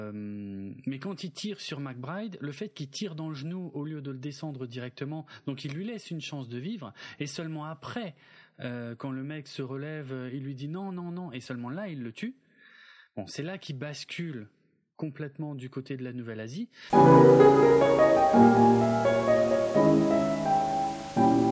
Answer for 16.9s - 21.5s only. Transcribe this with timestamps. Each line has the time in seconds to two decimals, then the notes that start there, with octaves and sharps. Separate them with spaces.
16.93 C#3 E3 G3 B3 G#5
17.06 B4
17.15 A#4
17.40 G#4
17.63 A#4
17.81 C#5
17.99 D#5
18.16 G5
18.33 A#2 G3 A#3 G#5
18.57 G#5
18.81 E5
19.05 C#5
19.28 D#5
19.51 C#5
19.75 D#3 G#3 C#4 E4 D#5
20.11 E5
20.46 G5
21.16 A#2 G3 C#4 E4 G5